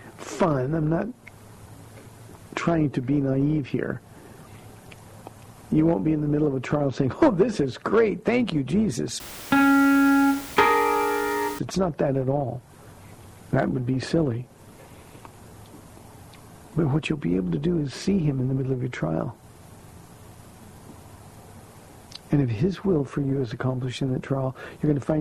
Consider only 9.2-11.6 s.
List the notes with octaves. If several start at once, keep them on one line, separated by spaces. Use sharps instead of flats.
C#4
D4 G#4 A#4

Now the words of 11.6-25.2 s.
It's not that at all. That would be silly. But what you'll be able to do is see him in the middle of your trial. And if his will for you is accomplished in that trial, you're going to find